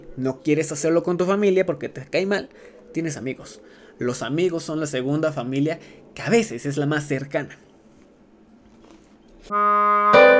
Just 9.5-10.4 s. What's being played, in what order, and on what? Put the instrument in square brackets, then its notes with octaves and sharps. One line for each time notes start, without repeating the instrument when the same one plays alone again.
[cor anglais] G#3
[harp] C4 B4 D5